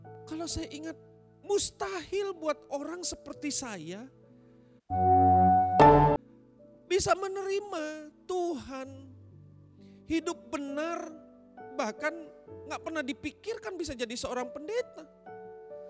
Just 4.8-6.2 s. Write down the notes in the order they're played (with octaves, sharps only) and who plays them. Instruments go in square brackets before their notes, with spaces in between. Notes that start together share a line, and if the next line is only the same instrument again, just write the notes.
[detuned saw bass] F#2 [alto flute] F#5
[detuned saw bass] F1 [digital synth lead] D3 [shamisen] A4 A5